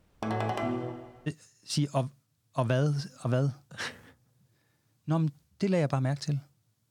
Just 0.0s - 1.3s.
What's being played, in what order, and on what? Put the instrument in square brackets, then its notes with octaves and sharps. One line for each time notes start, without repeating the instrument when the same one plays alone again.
[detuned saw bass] A2 [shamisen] E3
[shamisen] F#3
E3
F#3
E3
[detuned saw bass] B2